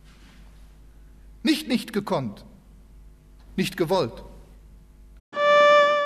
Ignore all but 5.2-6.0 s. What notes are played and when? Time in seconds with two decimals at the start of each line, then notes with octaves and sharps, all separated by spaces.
5.37 D5